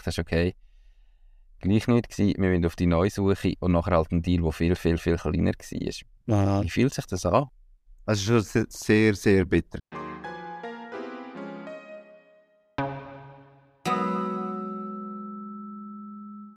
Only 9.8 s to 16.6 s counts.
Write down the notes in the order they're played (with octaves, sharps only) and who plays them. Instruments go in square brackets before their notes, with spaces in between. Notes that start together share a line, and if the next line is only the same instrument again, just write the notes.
[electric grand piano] D#2 D#3 F#3 G#4 C6 D6
F3 B4 G#5 G#6
A#3 A#4 F5 A5 A#6
B3 C4 E4 G4 G#4 B4
F3 G#3 C#4
D#5
[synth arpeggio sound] C#3
[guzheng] F#3 B3 [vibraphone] G#3 E6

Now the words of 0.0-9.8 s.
hast, okay, gleich nicht gewesen, wir sind auf die neue Suche und nachher halt ein Deal, der viel, viel, viel kleiner war. Wie fühlt sich das an? Es war schon sehr, sehr bitter.